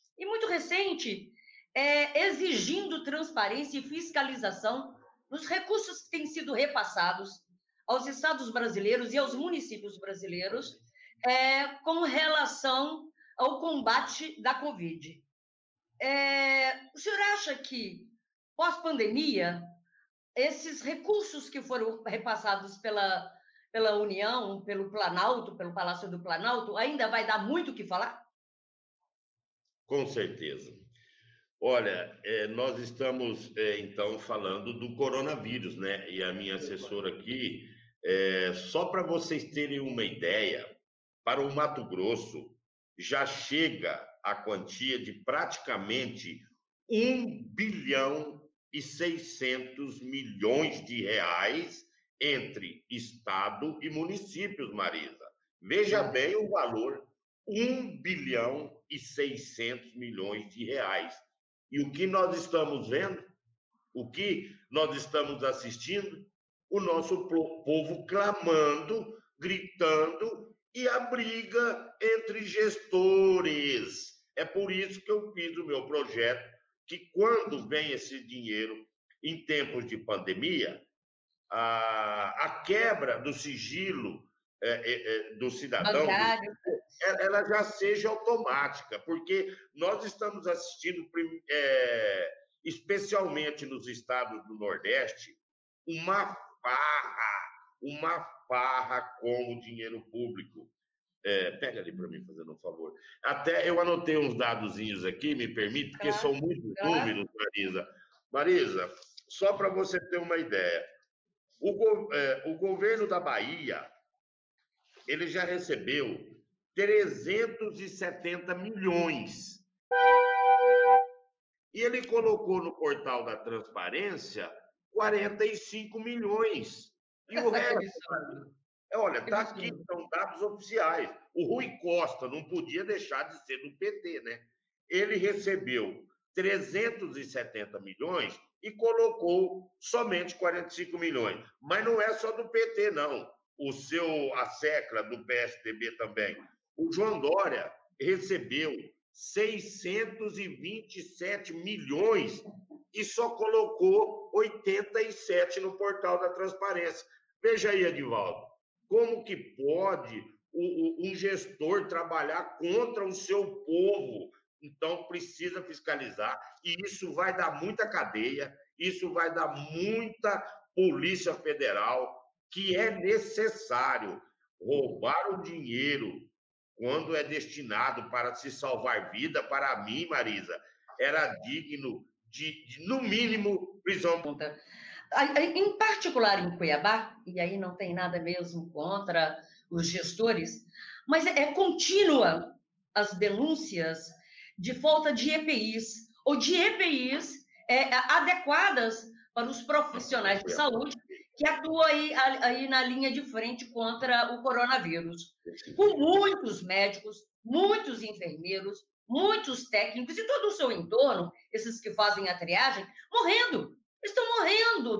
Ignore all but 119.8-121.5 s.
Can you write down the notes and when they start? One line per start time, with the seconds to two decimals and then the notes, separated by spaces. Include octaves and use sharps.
119.91 B4 G5